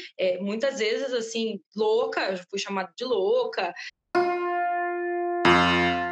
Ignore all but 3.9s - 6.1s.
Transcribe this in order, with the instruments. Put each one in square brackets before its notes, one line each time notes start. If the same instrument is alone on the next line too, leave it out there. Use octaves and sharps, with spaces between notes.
[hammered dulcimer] F4
[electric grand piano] F2 [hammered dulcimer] F4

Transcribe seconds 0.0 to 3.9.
É, muitas vezes, assim, louca, fui chamada de louca,